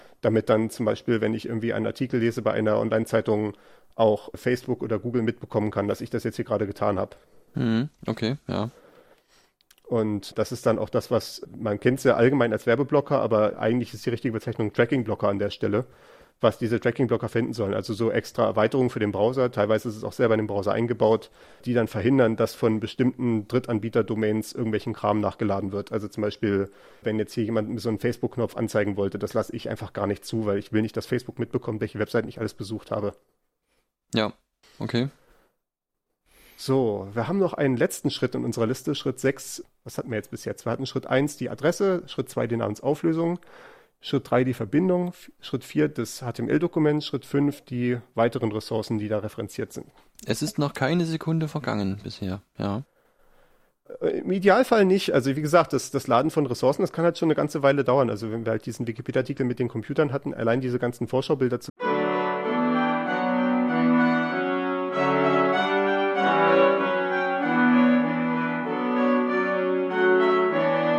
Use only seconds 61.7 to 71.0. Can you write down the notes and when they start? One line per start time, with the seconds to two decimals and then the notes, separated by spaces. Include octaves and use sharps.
61.81 D3 F#3 A3 D4 B4
62.12 B4
62.43 E3 B3 D4 A4
62.75 G5
63.06 F#3 B3 D4 F#5
63.37 G5
63.68 E3 B3 D4 F#5
63.99 F#5
64.30 F#3 C#4
64.92 D3 F#3 C#4 E5
65.24 E5
65.54 G3 D4 F#5
65.85 G5
66.16 E3 G3 C#4 F#5
66.48 C#5
66.78 F#3 C#4 B4
67.10 G5
67.41 E3 B3 D4 F#5
67.72 C#5
68.03 E3 B3 D4
68.34 B4
68.65 F#3 B3 D4 A4
68.96 C#5
69.28 F#3 C#4 D5
69.90 F#3 A3 C#4 F#5
70.21 E5
70.51 E3 B3 D4 C#5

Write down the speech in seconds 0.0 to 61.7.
damit dann zum Beispiel, wenn ich irgendwie einen Artikel lese bei einer Online-Zeitung, auch Facebook oder Google mitbekommen kann, dass ich das jetzt hier gerade getan habe. Mhm, okay, ja. Und das ist dann auch das, was man kennt sehr allgemein als Werbeblocker, aber eigentlich ist die richtige Bezeichnung Tracking-Blocker an der Stelle, was diese Tracking-Blocker finden sollen. Also so extra Erweiterungen für den Browser, teilweise ist es auch selber in den Browser eingebaut, die dann verhindern, dass von bestimmten Drittanbieter-Domains irgendwelchen Kram nachgeladen wird. Also zum Beispiel, wenn jetzt hier jemand so einen Facebook-Knopf anzeigen wollte, das lasse ich einfach gar nicht zu, weil ich will nicht, dass Facebook mitbekommt, welche Webseiten ich alles besucht habe. Ja, okay. So, wir haben noch einen letzten Schritt in unserer Liste. Schritt 6, was hatten wir jetzt bis jetzt? Wir hatten Schritt 1 die Adresse, Schritt 2 die Namensauflösung, Schritt 3 die Verbindung, Schritt 4 das HTML-Dokument, Schritt 5 die weiteren Ressourcen, die da referenziert sind. Es ist noch keine Sekunde vergangen bisher, ja. Äh, Im Idealfall nicht. Also wie gesagt, das, das Laden von Ressourcen, das kann halt schon eine ganze Weile dauern. Also wenn wir halt diesen Wikipedia-Artikel mit den Computern hatten, allein diese ganzen Vorschaubilder zu